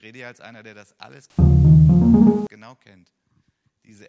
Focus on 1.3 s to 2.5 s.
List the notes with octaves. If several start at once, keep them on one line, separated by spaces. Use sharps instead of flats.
D#2 C#3 F3
D#3
F3
A#3
G#3
A#3
G#3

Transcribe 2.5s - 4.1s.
genau kennt. Diese